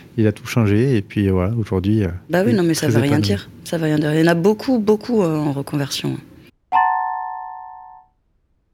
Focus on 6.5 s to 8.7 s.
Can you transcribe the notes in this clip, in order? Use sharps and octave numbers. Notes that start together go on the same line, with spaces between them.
F#5 A5 A#5 C6 A6